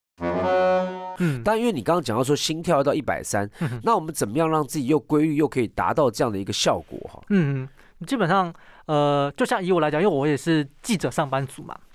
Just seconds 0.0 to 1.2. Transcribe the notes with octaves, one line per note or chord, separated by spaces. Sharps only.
F2
F#2
F#3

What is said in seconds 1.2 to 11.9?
嗯。但因为你刚刚讲到说心跳要到一百三，那我们怎么样让自己又规律又可以达到这样的一个效果哈？嗯嗯。基本上，呃，就像以我来讲，因为我也是记者上班族嘛，